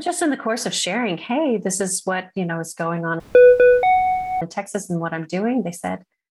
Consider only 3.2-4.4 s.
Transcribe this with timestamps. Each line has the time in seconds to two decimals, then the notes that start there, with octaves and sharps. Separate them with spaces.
3.35 B4
3.60 B4
3.83 F#5